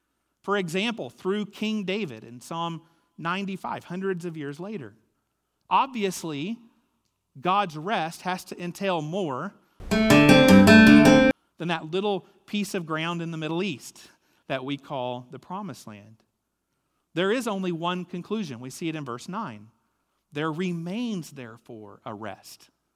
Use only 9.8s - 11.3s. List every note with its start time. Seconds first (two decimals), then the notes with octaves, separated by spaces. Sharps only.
9.91 A3
10.10 D3
10.29 C4
10.48 G2
10.67 A3
10.87 D3
11.05 C4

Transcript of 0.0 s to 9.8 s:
For example, through King David in Psalm 95, hundreds of years later. Obviously, God's rest has to entail more